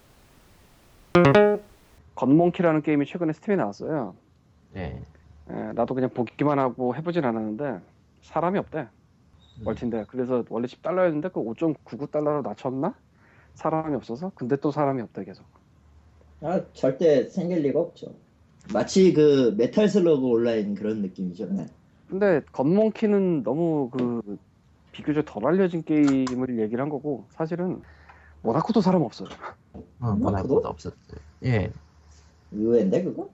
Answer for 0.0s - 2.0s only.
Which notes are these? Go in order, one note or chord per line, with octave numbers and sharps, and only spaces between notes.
F3
C#3
G#3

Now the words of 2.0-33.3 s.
Gun Monkey라는 게임이 최근에 Steam에 나왔어요. 네. 예, 나도 그냥 보기만 하고 해보진 않았는데 사람이 없대 멀티인데 그래서 원래 10달러였는데 그 5.99달러로 낮췄나? 사람이 없어서 근데 또 사람이 없대 계속 아, 절대 생길 리가 없죠. 마치 그 Metal Slug Online 그런 느낌이죠. 네. 근데 Gun Monkey는 너무 그 비교적 덜 알려진 게임을 얘기를 한 거고 사실은 Monaco도 사람 없어요 어, 뭐? 것도 없었어요. 예. 의외인데 그거?